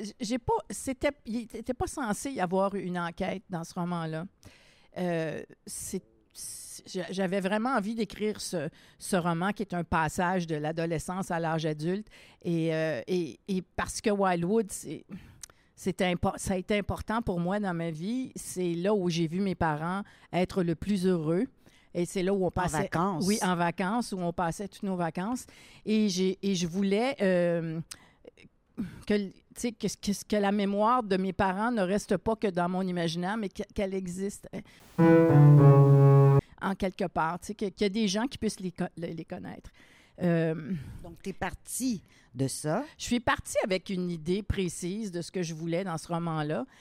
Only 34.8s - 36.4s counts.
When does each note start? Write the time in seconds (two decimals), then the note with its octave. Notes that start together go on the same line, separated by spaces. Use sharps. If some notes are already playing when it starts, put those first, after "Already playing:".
34.99 E3
35.29 D3
35.58 C#3
35.87 C#3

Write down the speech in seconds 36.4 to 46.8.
en quelque part. Tu sais, que- qu'il y a des gens qui puissent les, les connaître. Euh, Donc, tu es parti de ça. je suis partie avec une idée précise de ce que je voulais dans ce roman-là.